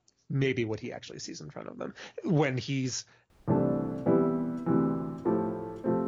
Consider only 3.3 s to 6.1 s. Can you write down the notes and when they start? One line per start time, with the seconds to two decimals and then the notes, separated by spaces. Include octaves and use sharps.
3.48 C2 C3 E3 A3 D4
4.06 C3 E3 G3 B3 E4
4.66 D2 C3 E3
5.25 A2 F3 A3 E4 G4
5.84 C3 F3 A3 C4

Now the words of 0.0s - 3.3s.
maybe what he actually sees in front of them. When he's